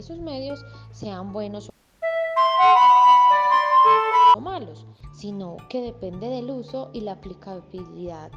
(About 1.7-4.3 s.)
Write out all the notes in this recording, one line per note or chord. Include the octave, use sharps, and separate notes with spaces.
E5
C6
F#5
B5
D5
C6
A4
B5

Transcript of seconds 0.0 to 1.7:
y sus medios sean buenos